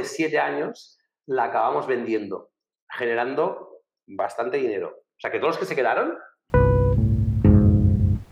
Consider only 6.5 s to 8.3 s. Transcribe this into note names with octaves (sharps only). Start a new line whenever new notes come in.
G1 C2 B4
A2
F#1 B1 F2 G#2